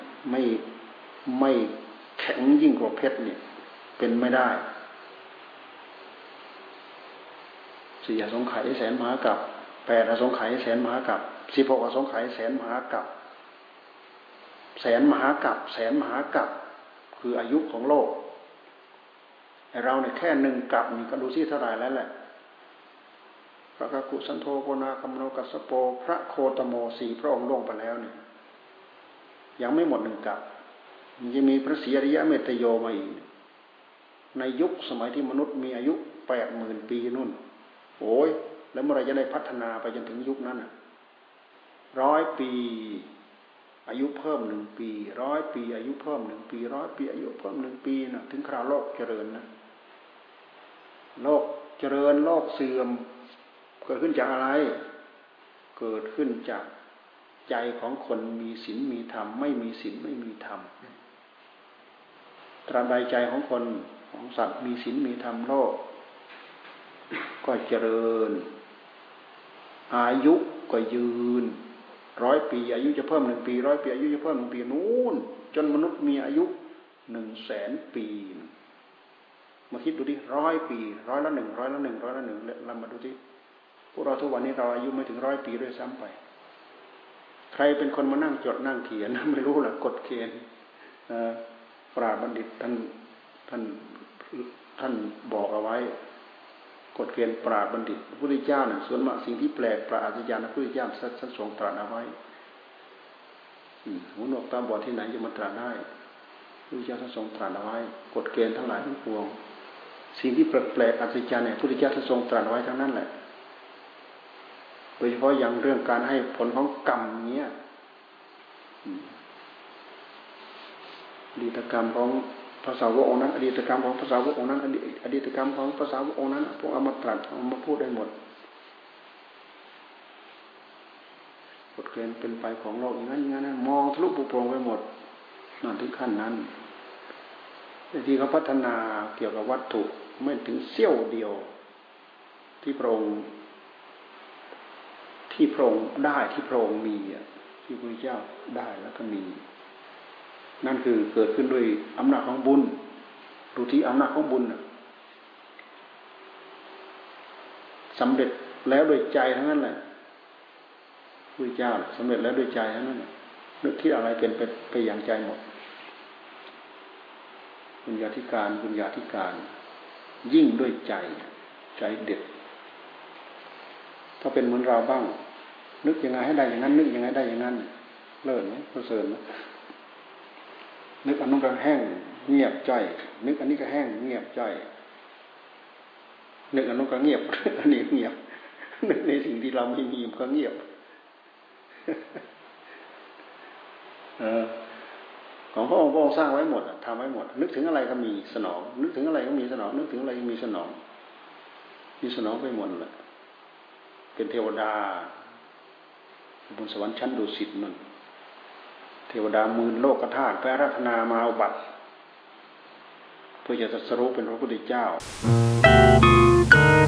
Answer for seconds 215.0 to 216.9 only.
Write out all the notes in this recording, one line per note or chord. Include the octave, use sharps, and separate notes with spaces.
A#2
D2 B2 F#4 G4 E5
F4 C#6 D#6
G#2 D3 D#4 A#4 F#6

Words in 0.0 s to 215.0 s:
ไม่ไม่แข็งยิ่งกว่าเพชรเนี่ยเป็นไม่ได้สี่อสงไขยแสนมหากับแปดอสงไขยแสนมหากับสิบหกอสงไขยแสนมหากับแสนมหากับแสนมหากับคืออายุของโลกไอเราเนี่ยแค่หนึ่งกับนี่ก็ดูซิเท่าไรแล้วแหละพระกกุสันโธโกนาคัมโนกัสโปพระโคตโมสีพระองค์ล่วงไปแล้วเนี่ยยังไม่หมดหนึ่งกับมันจะมีพระศรีอริยะเมตโยมาอีกในยุคสมัยที่มนุษย์มีอายุแปดหมื่นปีนู่นโอ้ยแล้วเมื่อไรจะได้พัฒนาไปจนถึงยุคนั้นร้อยปีอายุเพิ่มหนึ่งปีร้อยปีอายุเพิ่มหนึ่งปีร้อยปีอายุเพิ่มหนึ่งปีนะถึงคราวโลกเจริญนะโลกเจริญโลกเสื่อมเกิดขึ้นจากอะไรเกิดขึ้นจากใจของคนมีศีลมีธรรมไม่มีศีลไม่มีธรรมตราบใดใจของคนของสัตว์มีศีลมีธรรมโลกก็เจริญอายุก็ยืนร้อยปี อายุจะเพิ่มหนึ่งปีร้อยปีอายุจะเพิ่มหนึ่งปีนู่นจนมนุษย์มีอายุหนึ่งแสนปีมาคิดดูดิร้อยปีร้อยละหนึ่งร้อยละหนึ่งร้อยละหนึ่งเรามาดูดิพวกเราทุกวันนี้เราอายุไม่ถึงร้อยปีด้วยซ้ำไปใครเป็นคนมานั่งจดนั่งเขียนไม่รู้หรอกกฎเกณฑ์ปราบัณฑิตท่านท่านท่านบอกเอาไว้กฎเกณฑ์ปราดบัณฑิตพระพุทธเจ้าเนี่ยส่วนมากสิ่งที่แปลกประหลาดญาณพระพุทธเจ้าสัทรงตรัสเอาไว้หูหนวกตาบอดที่ไหนจะมาตรัสได้พระพุทธเจ้าท่านทรงตรัสเอาไว้กฎเกณฑ์ทั้งหลายทั้งปวงสิ่งที่แปลกปลกอัศจรรย์เนี่ยพระพุทธเจ้าท่านทรงตรัสไว้ทั้งนั้นแหละโดยเฉพาะอย่างเรื่องการให้ผลของกรรมเนี้ยดีตกรรมของภาษาวกองนั้น อดีตกรรมของภาษาวกองนั้นอดีตกรรมของภาษาวกองนั้น พวกเอามาตรัสเอามาพูดได้หมดกฎเกณฑ์เป็นไปของโลกอย่างนั้นอย่างนั้นมองทะลุปุโปรงไปหมดนั่นถึงขั้นนั้นแต่ที่เขาพัฒนาเกี่ยวกับวัตถุไม่ถึงเสี้ยวเดียวที่พระองค์ที่พระองค์ได้ที่พระองค์มีที่พระเจ้าได้แล้วก็มีนั่นคือเกิดขึ้นด้วยอำนาจของบุญดูที่อำนาจของบุญสำเร็จแล้วด้วยใจทั้งนั้นแหละพระเจ้าสำเร็จแล้วด้วยใจทั้งนั้นนึกคิดอะไรเป็นไปไปอย่างใจหมดบุญญาธิการบุญญาธิการยิ่งด้วยใจใจเด็ดถ้าเป็นเหมือนเราบ้างนึกยังไงให้ได้อย่างนั้น นึกยังไงได้อย่างนั้นเลิศไหมประเสริฐไหมนึกอันนู้นก็แห้งเงียบใจนึกอันนี้ก็แห้งเงียบใจนึกอันนู้นก็เงียบอันนี้เงียบนึกในสิ่งที่เราไม่มีมันก็เงียบเออของพระองค์พระองค์สร้างไว้หมดทำไว้หมด นึกถึงอะไรก็มีสนอง นึกถึงอะไรก็มีสนอง นึกถึงอะไรก็มีสนองมีสนองไปหมดแหละเป็นเทวดาบนสวรรค์ชั้นดุสิตนั่นเทวดามืนโลกธาตุแปรรัตนามาอุบัติเพื่อจะตรัสรู้เป็นพระพุทธเจ้า